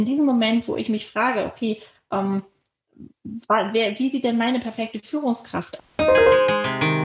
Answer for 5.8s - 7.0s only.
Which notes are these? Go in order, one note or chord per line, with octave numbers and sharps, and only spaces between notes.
D#4 D#5
C5
G#4 A#4
C5
G#3
G#3
C3
D#3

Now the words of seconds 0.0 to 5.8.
diesem Moment, wo ich mich frage, okay, ähm, wer, wie sieht denn meine perfekte Führungskraft